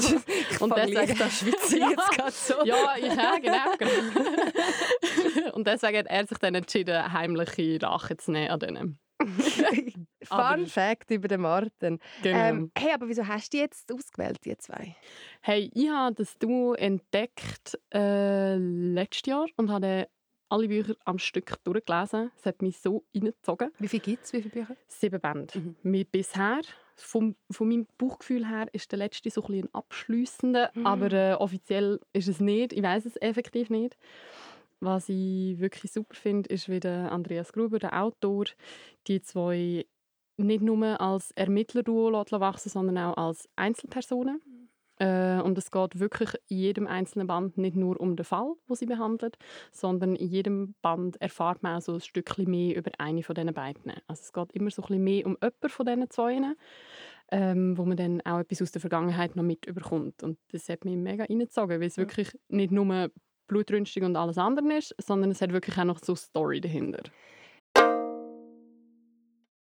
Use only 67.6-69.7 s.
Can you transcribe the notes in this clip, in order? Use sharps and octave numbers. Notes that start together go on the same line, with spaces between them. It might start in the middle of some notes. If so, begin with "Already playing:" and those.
A#3 D#4 C5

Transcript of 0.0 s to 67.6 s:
Ich und deswegen das Schweizer ja, jetzt gerade so. Ja, ja, genau. genau. und deswegen hat er sich dann entschieden, heimliche Rache zu nehmen an denen. Fun Fact über den Martin. Genau. Ähm, hey, aber wieso hast du jetzt ausgewählt, die zwei? Hey, ich habe das Duo entdeckt äh, letztes Jahr und habe alle Bücher am Stück durchgelesen. Es hat mich so reingezogen. Wie viele gibt es? Wie viele Bücher? Sieben Bände. Mhm. bisher, vom, von meinem Bauchgefühl her, ist der letzte so ein, ein abschliessender, mhm. aber äh, offiziell ist es nicht. Ich weiß es effektiv nicht. Was ich wirklich super finde, ist, wie der Andreas Gruber, der Autor, die zwei nicht nur als Ermittlerduo wachsen sondern auch als Einzelpersonen. Äh, und es geht wirklich in jedem einzelnen Band nicht nur um den Fall, wo sie behandelt, sondern in jedem Band erfahrt man auch so ein Stückchen mehr über eine von diesen beiden. Also es geht immer so ein bisschen mehr um jemanden von diesen zwei, ähm, wo man dann auch etwas aus der Vergangenheit noch mit überkommt. Und das hat mich mega reingezogen, weil es ja. wirklich nicht nur blutrünstig und alles andere ist, sondern es hat wirklich auch noch so eine Story dahinter.